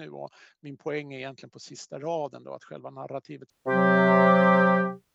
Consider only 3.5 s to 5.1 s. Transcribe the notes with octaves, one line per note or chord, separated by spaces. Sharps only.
C3 F#3 G4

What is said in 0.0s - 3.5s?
nu och min poäng är egentligen på sista raden då att själva narrativet,